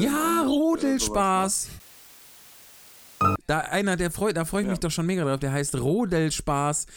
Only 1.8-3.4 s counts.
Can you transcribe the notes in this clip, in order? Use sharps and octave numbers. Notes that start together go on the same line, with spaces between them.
G1 D#6 E6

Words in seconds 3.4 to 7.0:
Da einer, der freut, da freue ich Ja. mich doch schon mega drauf. Der heißt Rodelspaß.